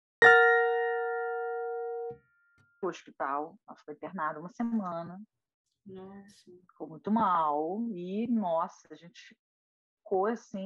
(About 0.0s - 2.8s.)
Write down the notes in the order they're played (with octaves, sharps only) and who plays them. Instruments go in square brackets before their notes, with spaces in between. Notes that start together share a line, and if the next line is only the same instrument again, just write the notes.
[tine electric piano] A#4 F#5 [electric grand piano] F6 A6 A#6